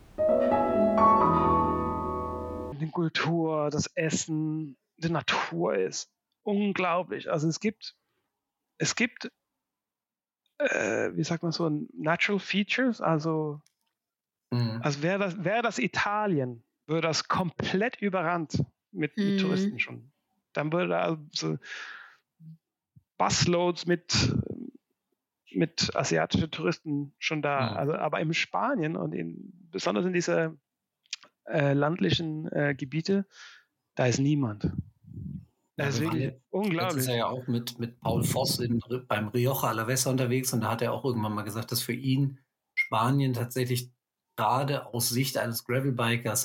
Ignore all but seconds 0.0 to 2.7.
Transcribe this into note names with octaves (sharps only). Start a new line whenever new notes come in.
D#5
B3 C#5 E5
E5 G#5
G#3
A5 C#6
E2 B5 D#6
A5 C#6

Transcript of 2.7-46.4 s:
die Kultur, das Essen, die Natur ist unglaublich. Also es gibt es gibt äh, wie sagt man so Natural Features, also mhm. also wäre das wäre das Italien, würde das komplett überrannt mit, mhm. mit Touristen schon. Dann würde da also Busloads mit, mit asiatischen Touristen schon da. Mhm. Also, aber im Spanien und in, besonders in diese äh, landlichen äh, Gebiete, da ist niemand. Das ja, unglaublich. Das ist er ja auch mit, mit Paul Voss in, beim Rioja Alavesa unterwegs und da hat er auch irgendwann mal gesagt, dass für ihn Spanien tatsächlich gerade aus Sicht eines Gravelbikers